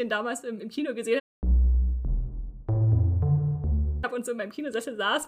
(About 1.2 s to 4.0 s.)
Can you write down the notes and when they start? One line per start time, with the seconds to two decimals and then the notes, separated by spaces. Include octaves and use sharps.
1.43 B1
2.05 E1
2.69 A2
2.92 F2
3.22 D3
3.64 D2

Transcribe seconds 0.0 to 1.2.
den damals im, im Kino gesehen